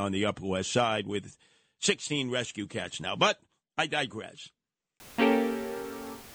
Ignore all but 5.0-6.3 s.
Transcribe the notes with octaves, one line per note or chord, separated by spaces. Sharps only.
A#3 C#4 G4 A4 A#4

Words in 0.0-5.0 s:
on the Upper West Side with 16 rescue cats now. But I digress.